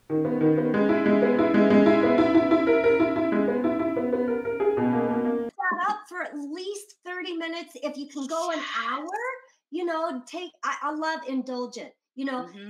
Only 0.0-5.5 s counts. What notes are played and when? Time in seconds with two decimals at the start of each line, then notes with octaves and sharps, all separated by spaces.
0.10 D#3
0.25 B3
0.41 D#3
0.57 B3
0.74 G#3
0.89 E4
1.06 G#3
1.22 B3
1.39 E4
1.54 G#3
1.70 G#3
1.86 E4
2.03 B3
2.18 E4
2.35 E4
2.51 E4
2.67 A#4
2.84 A#4
3.00 E4
3.16 E4
3.32 G#3
3.48 B3
3.64 E4
3.79 E4
3.96 B3
4.13 B3
4.28 A#4
4.45 A#4
4.60 G#4
4.77 B2
4.92 A#3
5.08 A#3
5.25 A#3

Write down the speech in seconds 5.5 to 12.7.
pick that up for at least 30 minutes. If you can go an hour, you know, take I, I love indulgent you know mm-hmm.